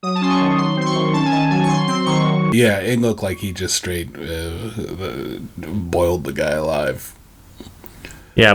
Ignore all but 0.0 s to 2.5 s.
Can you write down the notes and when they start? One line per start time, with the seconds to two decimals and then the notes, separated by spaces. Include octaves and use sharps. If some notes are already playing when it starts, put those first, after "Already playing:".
0.03 F#3 D#6
0.15 A5
0.21 C#4 C6
0.30 C#6
0.40 D#3
0.58 F#3 C6
0.77 C4 C6
0.86 C#6
0.95 D#3
1.13 C#4 A5
1.25 G#5
1.32 D#3 A5
1.51 F#3 G#5
1.63 C#6
1.69 F#3 C6
1.87 C4 C6
2.06 D#3 C#6
2.24 F#3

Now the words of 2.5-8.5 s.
yeah, it looked like he just straight uh, boiled the guy alive. yeah,